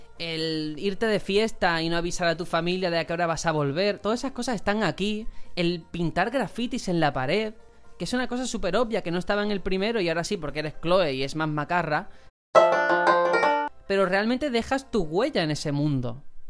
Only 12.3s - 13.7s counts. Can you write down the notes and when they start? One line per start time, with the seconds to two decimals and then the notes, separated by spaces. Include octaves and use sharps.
12.55 F3 E5
12.72 D4
12.89 F3
13.07 F3 C5
13.25 D4
13.33 A#4
13.43 D4